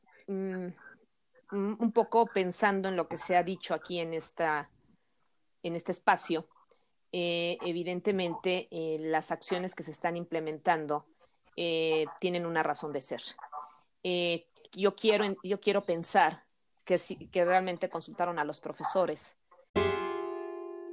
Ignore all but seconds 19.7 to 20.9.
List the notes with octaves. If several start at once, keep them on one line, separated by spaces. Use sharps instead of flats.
F4 G4 G#4 E5 F#5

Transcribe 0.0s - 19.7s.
mm, un poco pensando en lo que se ha dicho aquí en, esta, en este espacio, eh, evidentemente eh, las acciones que se están implementando eh, tienen una razón de ser. yo, quiero, yo quiero pensar que, que realmente consultaron a los profesores